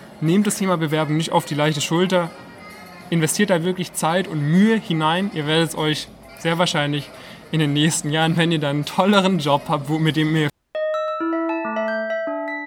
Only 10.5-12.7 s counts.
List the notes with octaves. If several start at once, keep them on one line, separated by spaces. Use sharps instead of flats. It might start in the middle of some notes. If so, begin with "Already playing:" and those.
D#5
E6
E6
E4
E5
A5
A3
E5
G6
E5
D4
B6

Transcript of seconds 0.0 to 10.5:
nehmt das Thema Bewerbung nicht auf die leichte Schulter. Investiert da wirklich Zeit und Mühe hinein. Ihr werdet es euch sehr wahrscheinlich in den nächsten Jahren, wenn ihr dann einen tolleren Job habt, wo, mit dem ihr